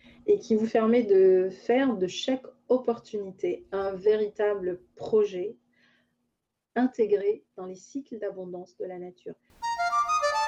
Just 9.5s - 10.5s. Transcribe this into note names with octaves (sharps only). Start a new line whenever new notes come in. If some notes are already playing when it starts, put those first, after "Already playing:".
A#5
F5
D6
D#6
D5
A5